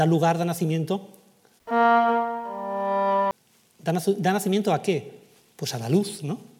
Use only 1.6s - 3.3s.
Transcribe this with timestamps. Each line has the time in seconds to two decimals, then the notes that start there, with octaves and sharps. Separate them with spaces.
1.70 A#3
2.50 G3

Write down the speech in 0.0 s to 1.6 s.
lugar, da nacimiento.